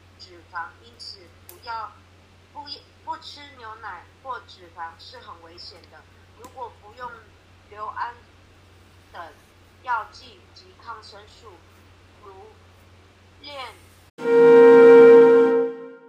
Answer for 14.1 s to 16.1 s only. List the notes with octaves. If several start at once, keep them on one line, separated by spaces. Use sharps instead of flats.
C4 A#4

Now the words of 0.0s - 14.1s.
脂肪，因此不要不不吃牛奶或脂肪是很危险的。如果服用硫胺等药剂及抗生素，如链